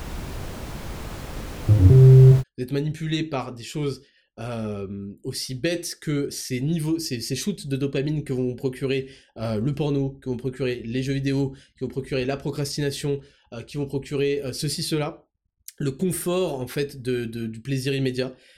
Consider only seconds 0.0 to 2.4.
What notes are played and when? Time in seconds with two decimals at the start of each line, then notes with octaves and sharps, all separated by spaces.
1.69 G#2
1.79 F#2
1.90 C3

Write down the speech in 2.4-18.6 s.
Vous êtes manipulé par des choses euh, aussi bêtes que ces niveaux, ces, shoots de dopamine que vont procurer euh, le porno, que vont procurer les jeux vidéo, qui vont procurer la procrastination, euh, qui vont procurer ceci, cela, le confort en fait du plaisir immédiat.